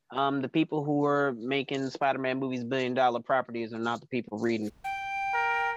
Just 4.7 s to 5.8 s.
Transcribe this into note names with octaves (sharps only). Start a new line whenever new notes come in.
G5
A#4